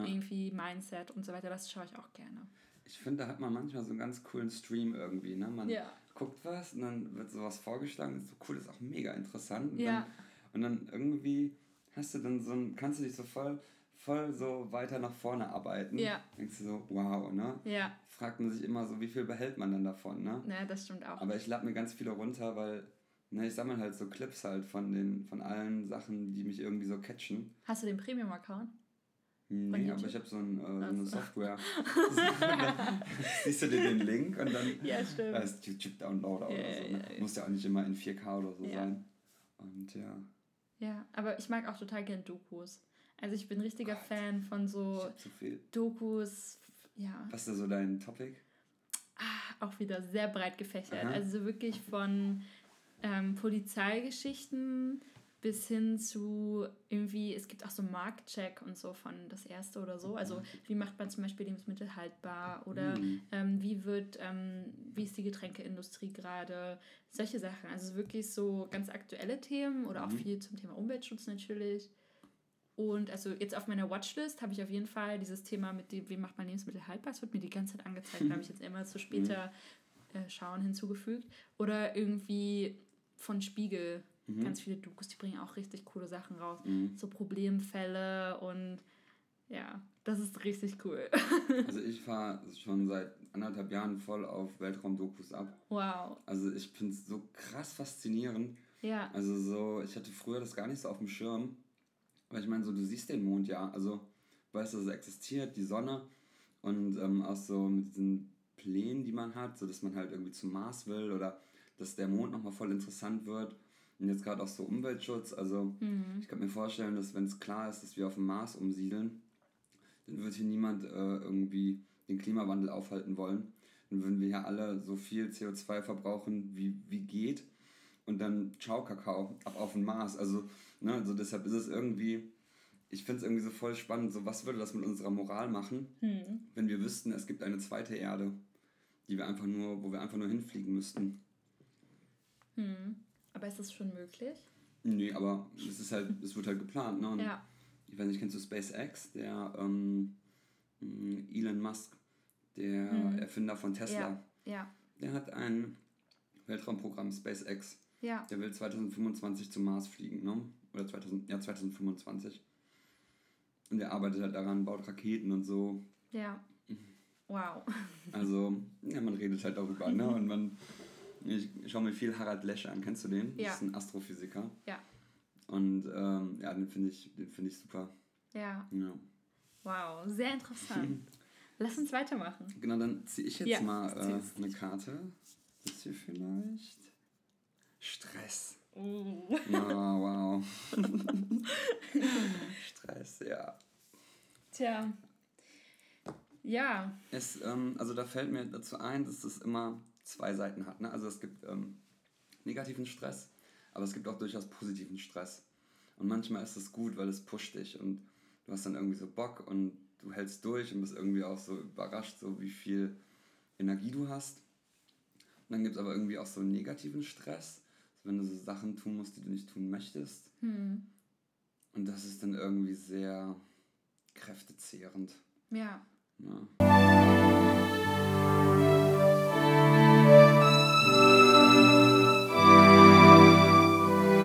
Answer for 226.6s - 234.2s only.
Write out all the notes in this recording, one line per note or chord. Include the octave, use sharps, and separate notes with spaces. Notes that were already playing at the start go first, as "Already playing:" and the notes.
Already playing: G2 E3 B3 D4
A5
A4
G2 D3 G3
E5
D5
D3 A3 E4 A4
A4
D5
E6
B2 G3 D4
G2 E3 G3 B3 E4 D6
G2 E3 G3 B4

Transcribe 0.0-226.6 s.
irgendwie Mindset und so weiter, das schaue ich auch gerne ich finde, da hat man manchmal so einen ganz coolen Stream irgendwie. Ne? Man ja. guckt was und dann wird sowas vorgeschlagen, ist so cool, ist auch mega interessant. Und, ja. dann, und dann irgendwie hast du dann so ein, kannst du dich so voll, voll so weiter nach vorne arbeiten. Ja. Denkst du so, wow, ne? Ja. Fragt man sich immer so, wie viel behält man dann davon, ne? Ja, das stimmt auch. Aber ich lade mir ganz viele runter, weil Ne, ich sammle halt so Clips halt von den von allen Sachen, die mich irgendwie so catchen. Hast du den Premium-Account? Nee, aber ich habe so, ein, äh, so eine Software. Siehst du dir den Link und dann ja, stimmt. heißt YouTube Downloader ja, oder so. Ne? Ja, Muss ja auch nicht immer in 4K oder so sein. Und ja. Ja, aber ich mag auch total gern Dokus. Also ich bin richtiger Gott, Fan von so, so Dokus. Ja. Was ist da so dein Topic? Ah, auch wieder sehr breit gefächert. Aha. Also wirklich von ähm, Polizeigeschichten bis hin zu irgendwie, es gibt auch so Marktcheck und so von das erste oder so. Also wie macht man zum Beispiel Lebensmittel haltbar oder mhm. ähm, wie wird, ähm, wie ist die Getränkeindustrie gerade, solche Sachen. Also wirklich so ganz aktuelle Themen oder auch mhm. viel zum Thema Umweltschutz natürlich. Und also jetzt auf meiner Watchlist habe ich auf jeden Fall dieses Thema mit dem, wie macht man Lebensmittel haltbar. Es wird mir die ganze Zeit angezeigt, da habe ich jetzt immer zu später mhm. äh, schauen hinzugefügt. Oder irgendwie von Spiegel Mhm. Ganz viele Dokus, die bringen auch richtig coole Sachen raus. Mhm. So Problemfälle und ja, das ist richtig cool. also ich fahre schon seit anderthalb Jahren voll auf Weltraumdokus ab. Wow. Also ich finde es so krass faszinierend. Ja. Also so, ich hatte früher das gar nicht so auf dem Schirm. Weil ich meine, so, du siehst den Mond ja. Also, weißt du, es existiert, die Sonne. Und ähm, auch so mit diesen Plänen, die man hat, so dass man halt irgendwie zum Mars will oder dass der Mond nochmal voll interessant wird. Und jetzt gerade auch so Umweltschutz. Also mhm. ich kann mir vorstellen, dass wenn es klar ist, dass wir auf dem Mars umsiedeln, dann wird hier niemand äh, irgendwie den Klimawandel aufhalten wollen. Dann würden wir hier alle so viel CO2 verbrauchen, wie, wie geht. Und dann ciao Kakao, ab auf den Mars. Also, ne, also deshalb ist es irgendwie, ich finde es irgendwie so voll spannend, so was würde das mit unserer Moral machen, mhm. wenn wir wüssten, es gibt eine zweite Erde, die wir einfach nur, wo wir einfach nur hinfliegen müssten. Hm. Aber ist das schon möglich? Nee, aber es ist halt, es wird halt geplant, ne? Und ja. Ich weiß nicht, kennst du SpaceX? Der ähm, Elon Musk, der hm. Erfinder von Tesla. Ja. ja. Der hat ein Weltraumprogramm, SpaceX. Ja. Der will 2025 zum Mars fliegen, ne? Oder 2000, ja, 2025. Und er arbeitet halt daran, baut Raketen und so. Ja. Wow. Also, ja, man redet halt darüber, ne? Und man. Ich schaue mir viel Harald Lesch an. Kennst du den? Ja. Das ist ein Astrophysiker. Ja. Und ähm, ja, den finde ich, find ich super. Ja. ja. Wow, sehr interessant. Lass uns weitermachen. Genau, dann ziehe ich jetzt ja, mal äh, eine Karte. Das hier vielleicht. Stress. Oh, wow. Stress, ja. Tja. Ja. Es, ähm, also da fällt mir dazu ein, dass es immer zwei Seiten hat. Ne? Also es gibt ähm, negativen Stress, aber es gibt auch durchaus positiven Stress. Und manchmal ist es gut, weil es pusht dich und du hast dann irgendwie so Bock und du hältst durch und bist irgendwie auch so überrascht, so wie viel Energie du hast. Und dann gibt es aber irgendwie auch so negativen Stress, also wenn du so Sachen tun musst, die du nicht tun möchtest. Hm. Und das ist dann irgendwie sehr kräftezehrend. Ja. ja.